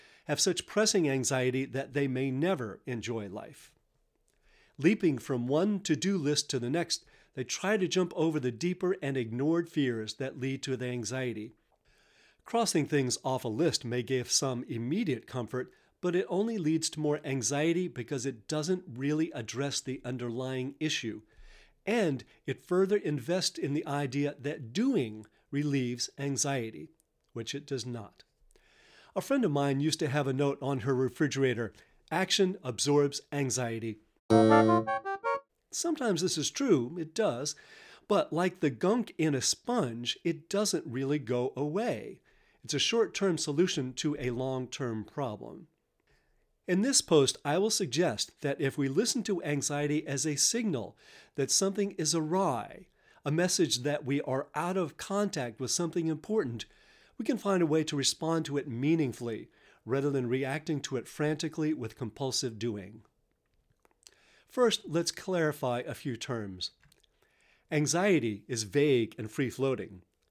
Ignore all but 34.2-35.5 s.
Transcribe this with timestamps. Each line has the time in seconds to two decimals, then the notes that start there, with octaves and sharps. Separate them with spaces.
34.30 A2 A#3
34.49 D4 A4 D5 F5
34.68 F4
34.87 C#5 G5
35.05 G4
35.24 A#4 C#5